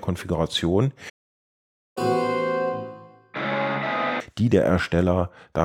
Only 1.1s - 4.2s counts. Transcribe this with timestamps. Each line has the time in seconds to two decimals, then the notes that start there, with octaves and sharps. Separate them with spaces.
1.98 A1 B3 F#4 C5
3.36 C#3 G#3 A3 C#4 E4
3.83 B3 C4 D4 G#4 E5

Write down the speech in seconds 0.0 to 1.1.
Konfiguration,